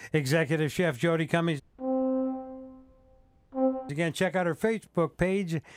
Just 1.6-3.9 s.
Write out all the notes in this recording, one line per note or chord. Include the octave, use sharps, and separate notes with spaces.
C4
C4